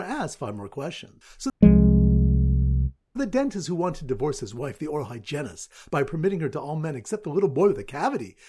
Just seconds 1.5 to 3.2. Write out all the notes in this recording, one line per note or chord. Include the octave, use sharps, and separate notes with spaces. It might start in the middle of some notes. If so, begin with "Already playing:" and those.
C2 F3 G#3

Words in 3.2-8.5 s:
the dentist who wanted to divorce his wife, the oral hygienist, by permitting her to all men except the little boy with a cavity